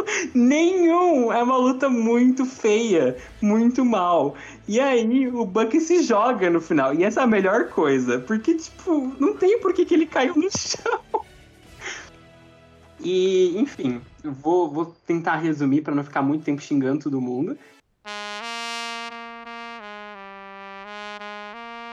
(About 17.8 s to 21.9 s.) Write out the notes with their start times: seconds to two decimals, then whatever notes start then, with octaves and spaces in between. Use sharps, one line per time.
18.06 G#3
18.41 A#3
19.10 A#3
19.45 A#3
19.80 G#3
20.15 G3
20.85 G#3
21.19 G#3
21.54 A#3